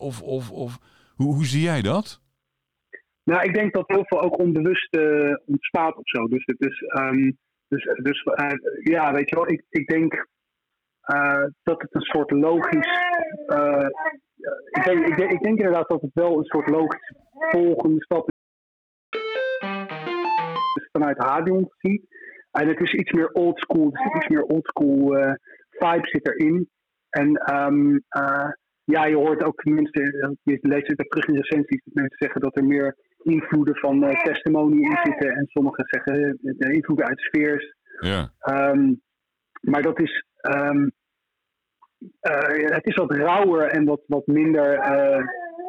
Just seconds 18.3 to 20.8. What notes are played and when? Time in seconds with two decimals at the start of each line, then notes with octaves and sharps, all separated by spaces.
19.15 A4
19.35 C5
19.63 G3
19.91 D#3
20.06 F4
20.25 A5
20.38 E3
20.56 C6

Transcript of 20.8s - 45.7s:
is vanuit Hadion gezien. En het is iets meer old school, zit iets meer old school eh, vibe zit erin. En ehm, eh, ja, je hoort ook tenminste, eh, je leest het ook terug in recensies, dat mensen zeggen dat er meer invloeden van eh, testimony in zitten. En sommigen zeggen eh, de invloeden uit sfeers. Ja, Ehm, maar dat is, ehm, eh, het is wat rauwer en wat, wat minder, eh,